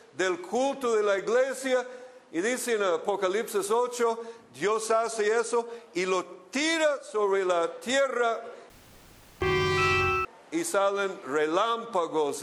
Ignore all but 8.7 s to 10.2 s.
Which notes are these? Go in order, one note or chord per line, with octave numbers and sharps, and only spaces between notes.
F#1 D#2 D#3 F#4 G4 C#6
E6 D#7 E7